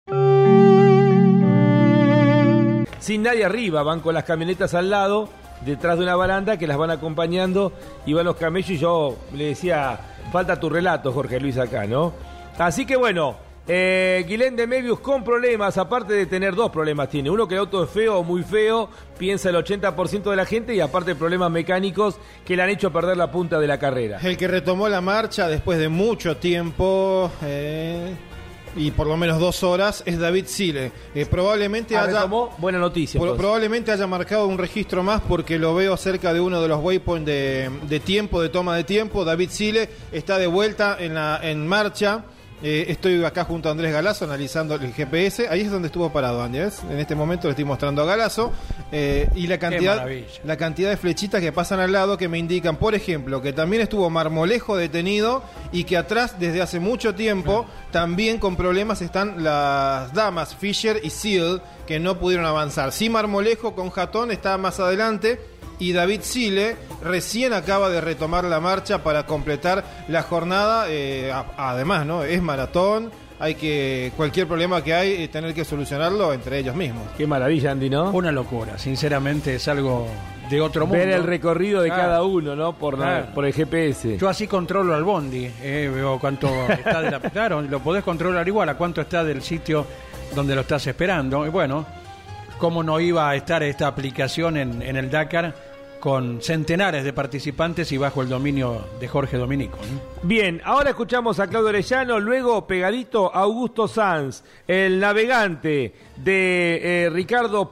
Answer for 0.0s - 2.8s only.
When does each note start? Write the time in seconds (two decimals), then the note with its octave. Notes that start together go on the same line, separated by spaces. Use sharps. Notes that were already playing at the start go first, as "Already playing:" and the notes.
0.12 C#3 G4
0.45 F#3 A3
0.78 C#3
1.11 F#3 A3
1.43 B2 D4
1.76 A3 E4
2.09 B2
2.42 A3 E4